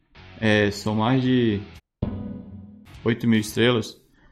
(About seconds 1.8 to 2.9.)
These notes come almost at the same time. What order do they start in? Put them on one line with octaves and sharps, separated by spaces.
F#2 G#3 B3